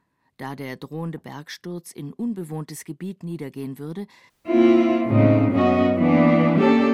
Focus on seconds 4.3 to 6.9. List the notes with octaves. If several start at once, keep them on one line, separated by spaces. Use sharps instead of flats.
A#3 C4 E4 F4
A2 C#3 G#3 C4 D#4
F#2 F#3 B3 C#4 F#4 D#5
E3 A#3 B3 D4
A#3 C#4 D4 G4 A4